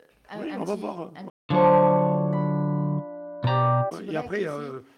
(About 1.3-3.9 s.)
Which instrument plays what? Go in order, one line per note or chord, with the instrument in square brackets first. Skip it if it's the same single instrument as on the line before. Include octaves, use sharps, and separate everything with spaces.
[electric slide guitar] D3 F#3 C#5 [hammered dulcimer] F3 D4
[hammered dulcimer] B5
[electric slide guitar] B2 A#5 [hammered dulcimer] G4 D5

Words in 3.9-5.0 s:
et après, euh,